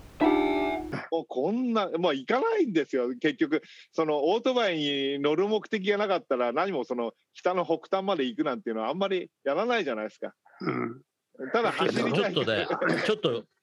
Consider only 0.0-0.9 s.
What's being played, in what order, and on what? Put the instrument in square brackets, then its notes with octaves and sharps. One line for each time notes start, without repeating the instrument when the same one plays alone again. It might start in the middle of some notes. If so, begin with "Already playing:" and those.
[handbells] D4 G4 [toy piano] D#4 F4 [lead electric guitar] E5 F#5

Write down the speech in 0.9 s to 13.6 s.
もうこんな、もう行かないんですよ。結局、そのオートバイに乗る目的がなかったら、何もその北の北端まで行くなんていうのはあんまりやらないじゃないですか。うん。ただ走りたい。ちょっとね、ちょっと、